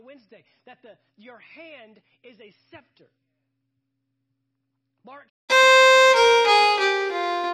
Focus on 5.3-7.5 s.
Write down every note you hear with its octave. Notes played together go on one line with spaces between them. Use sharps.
C5
A#4
G#4
G4
F4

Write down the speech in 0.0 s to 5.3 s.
Wednesday, that the your hand is a scepter. Mark